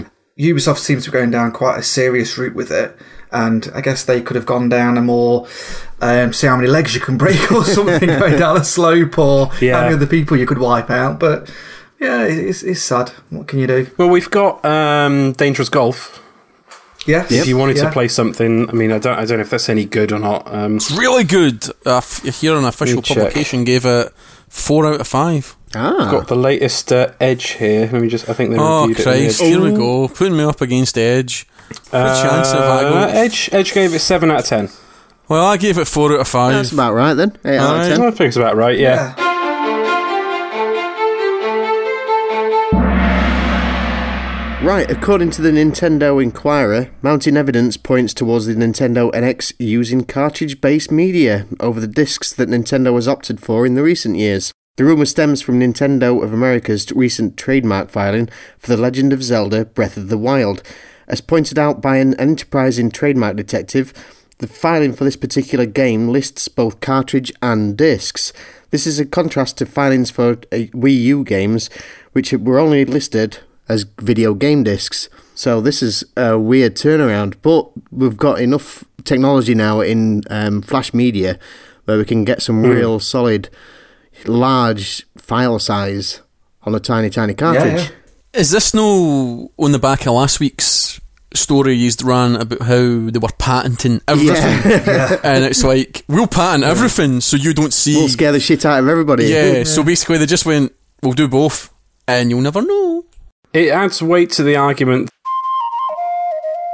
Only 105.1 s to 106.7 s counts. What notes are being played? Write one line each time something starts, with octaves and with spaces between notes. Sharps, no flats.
C6
C6
A#5
A#5
C6
D#5
F5
D#5
D#5
F5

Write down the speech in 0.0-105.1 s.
Ubisoft seems to be going down quite a serious route with it, and I guess they could have gone down a more um, see how many legs you can break or something going down a slope, or Yeah. how many other people you could wipe out. But yeah, it's, it's sad. What can you do? well, we've got um, Dangerous Golf. Yes, If you wanted yeah. to play something, I mean, I don't, I don't know if that's any good or not. Um, It's really good. Uh, f- here an official Let check. publication gave it four out of five. Ah. got the latest uh, Edge here. Let me just. I think they Oh reviewed it. in the Christ! Here we go, putting me up against Edge. Uh, chance of that going- Edge Edge gave it seven out of ten. Well, I gave it four out of five. That's about right then. 8 out of 10. I think it's about right. Yeah. Yeah. Right, according to the Nintendo Inquirer, mounting evidence points towards the Nintendo NX using cartridge based media over the discs that Nintendo has opted for in the recent years. The rumour stems from Nintendo of America's recent trademark filing for The Legend of Zelda Breath of the Wild. As pointed out by an enterprising trademark detective, the filing for this particular game lists both cartridge and discs. This is a contrast to filings for uh, Wii U games, which were only listed as video game discs. So this is a weird turnaround, but we've got enough technology now in um, flash media where we can get some real solid, large file size on a tiny, tiny cartridge. yeah. Is this no on the back of last week's story used ran about how they were patenting everything? Yeah, and it's like we'll patent everything so you don't see. we'll scare the shit out of everybody. yeah, so basically they just went, we'll do both, and you'll never know. It adds weight to the argument